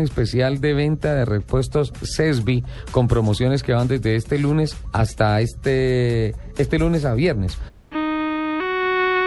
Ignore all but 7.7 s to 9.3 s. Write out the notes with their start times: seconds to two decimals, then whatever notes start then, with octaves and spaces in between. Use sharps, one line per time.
7.93 D#4
8.61 F#4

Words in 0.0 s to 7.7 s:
especial de venta de repuestos CESBI con promociones que van desde este lunes hasta este, este lunes a viernes.